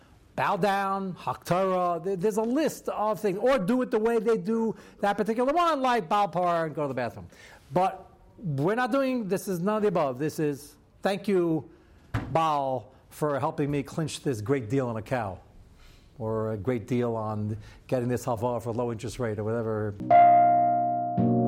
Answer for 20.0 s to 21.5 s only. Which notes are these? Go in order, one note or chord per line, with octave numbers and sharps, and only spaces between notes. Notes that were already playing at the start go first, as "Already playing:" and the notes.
Already playing: B2 F#3 B3 D#4
D#5 F5
B2 F#3 A#3 D4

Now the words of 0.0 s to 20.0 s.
bow down, haktorah. There's a list of things, or do it the way they do that particular one, like Baal Peor and go to the bathroom. But we're not doing this. Is none of the above. This is thank you Baal for helping me clinch this great deal on a cow or a great deal on getting this halva for a low interest rate or whatever